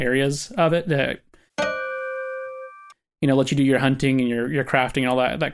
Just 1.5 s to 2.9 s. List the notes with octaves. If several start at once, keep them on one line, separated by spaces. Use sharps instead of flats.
D4 C5 D#5 D6 F#6 G6 D7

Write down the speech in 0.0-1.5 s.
areas of it that